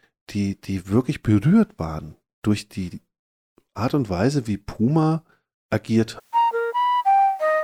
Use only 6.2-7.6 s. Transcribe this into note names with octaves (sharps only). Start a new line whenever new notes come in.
A#5
A#4
B5
G5
D#5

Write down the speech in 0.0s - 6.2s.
die, die wirklich berührt waren durch die Art und Weise, wie Puma agiert